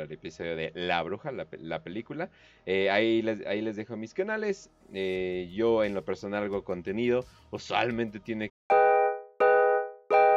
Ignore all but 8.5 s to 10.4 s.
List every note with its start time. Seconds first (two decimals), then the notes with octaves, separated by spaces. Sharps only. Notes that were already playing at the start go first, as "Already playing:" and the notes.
8.70 G#4 B4 D#5 G5
9.40 G#4 B4 D#5 G5
10.10 G#4 B4 D#5 G5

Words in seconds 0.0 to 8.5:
el episodio de La Bruja, la, película. ahí, les, ahí les dejo mis canales. yo en lo personal hago contenido, usualmente tiene